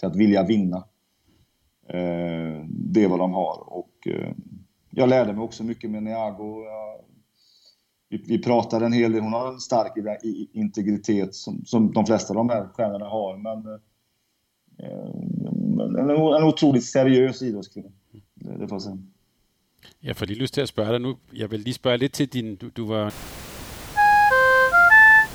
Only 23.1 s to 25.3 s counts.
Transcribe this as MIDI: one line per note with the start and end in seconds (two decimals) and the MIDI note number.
23.97 24.28 80
24.31 24.66 72
24.73 24.86 77
24.91 25.20 81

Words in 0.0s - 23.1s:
att vilja vinna. Eh, det är vad de har. Och eh, jag lärde mig också mycket med Niago. Vi pratade en hel del. Hon har en stark integritet som, som de flesta av de här stjärnorna har. Men eh, en, otroligt seriös idrottskvinna. Det får jag säga. Jeg får lige lyst til at spørge dig nu. Jeg vil lige spørge lidt til din, du, du var